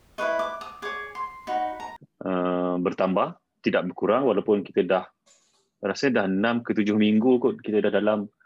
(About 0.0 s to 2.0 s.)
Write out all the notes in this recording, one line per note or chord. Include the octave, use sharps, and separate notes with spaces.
E4 G#4 B4 D#5 C#6
D6
D#6
G#4 C#5 D6
C6
D#4 F#4 B5
A#5